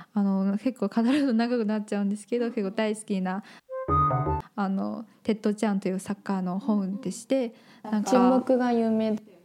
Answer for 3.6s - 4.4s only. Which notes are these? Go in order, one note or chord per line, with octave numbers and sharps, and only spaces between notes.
C5
E2 D3 D#6
C3 F#5
D#2 A5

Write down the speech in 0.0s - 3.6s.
あの結構語ると長くなっちゃうんですけど結構大好きな